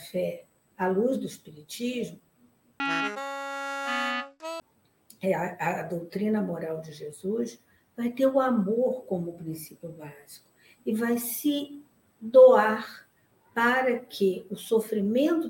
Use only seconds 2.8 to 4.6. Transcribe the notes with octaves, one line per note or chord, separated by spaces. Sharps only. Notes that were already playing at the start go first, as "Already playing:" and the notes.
Already playing: C#4
E3
G#3
C#4
B3
E4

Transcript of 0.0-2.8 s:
fé à luz do Espiritismo,